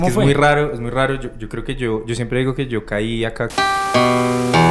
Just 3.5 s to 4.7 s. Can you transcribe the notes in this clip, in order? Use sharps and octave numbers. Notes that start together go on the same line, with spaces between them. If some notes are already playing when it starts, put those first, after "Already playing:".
G4
B2
E2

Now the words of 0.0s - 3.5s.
que es muy raro, es muy raro. Yo, yo, creo que yo, yo siempre digo que yo caí acá